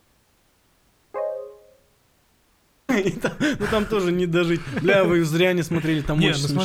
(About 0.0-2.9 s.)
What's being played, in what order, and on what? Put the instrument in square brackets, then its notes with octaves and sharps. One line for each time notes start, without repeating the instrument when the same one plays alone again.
[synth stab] G#4 C5 C#5 D#5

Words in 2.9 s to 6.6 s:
Там- Ну там тоже не дожить. Бля, вы зря не смотрели, там Не, очень ну смешно.